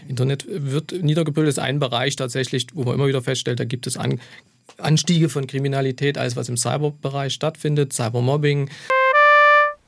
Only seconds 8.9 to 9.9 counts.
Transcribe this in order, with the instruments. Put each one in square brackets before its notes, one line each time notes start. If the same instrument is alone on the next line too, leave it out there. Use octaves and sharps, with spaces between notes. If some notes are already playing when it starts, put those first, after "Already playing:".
Already playing: [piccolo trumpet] C5
D5